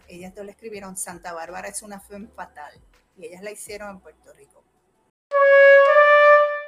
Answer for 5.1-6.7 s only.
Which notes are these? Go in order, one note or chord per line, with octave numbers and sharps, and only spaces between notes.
C#5
D5